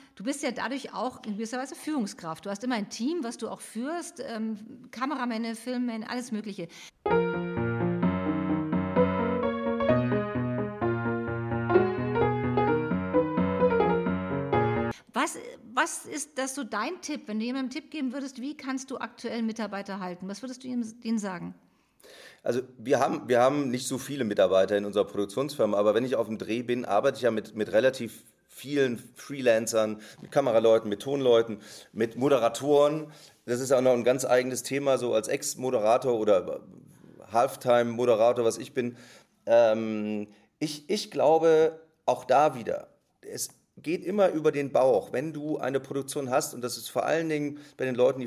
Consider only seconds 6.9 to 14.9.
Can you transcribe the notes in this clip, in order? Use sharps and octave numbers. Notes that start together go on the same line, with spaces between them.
G#4
F3 A#4
F3
A#2
F3
F#2
D#3
D#3
F#2
F#2 B4
A#3
A#3 C#5
A#3
C#5
B2 D#5
G#3
B2
G#3
A#2 F4
A#3
A#2
A#2
F4
G#3 F#4
B2
A#4
B2 G#4
B2
G#4
D#3 A#4
F#2
D#3 B4
F#2
F#2 B4
A#4
F3 G#4
A#4
F#2
C#3
A#2 G#4
A#2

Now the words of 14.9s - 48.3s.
Was, was ist das so dein Tipp, wenn du jemandem einen Tipp geben würdest, wie kannst du aktuell Mitarbeiter halten? Was würdest du ihnen sagen? Also wir haben, wir haben nicht so viele Mitarbeiter in unserer Produktionsfirma, aber wenn ich auf dem Dreh bin, arbeite ich ja mit, mit relativ vielen Freelancern, mit Kameraleuten, mit Tonleuten, mit Moderatoren. Das ist auch noch ein ganz eigenes Thema, so als Ex-Moderator oder Halftime-Moderator, was ich bin. Ähm, ich, ich glaube, auch da wieder, es geht immer über den Bauch. Wenn du eine Produktion hast, und das ist vor allen Dingen bei den Leuten, die